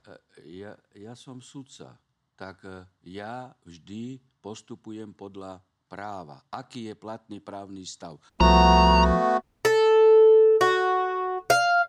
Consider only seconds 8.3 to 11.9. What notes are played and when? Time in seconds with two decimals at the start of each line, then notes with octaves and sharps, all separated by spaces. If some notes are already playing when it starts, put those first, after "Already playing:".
8.41 C2 F3 A3 B3 F#4 A#5
9.65 A4
10.61 F#4
11.50 F5